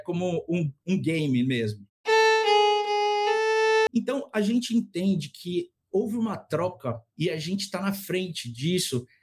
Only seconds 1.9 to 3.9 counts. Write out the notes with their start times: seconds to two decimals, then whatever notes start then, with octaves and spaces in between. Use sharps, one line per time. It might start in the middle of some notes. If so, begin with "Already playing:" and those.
2.06 A4
2.45 G#4
2.86 G#4
3.27 A4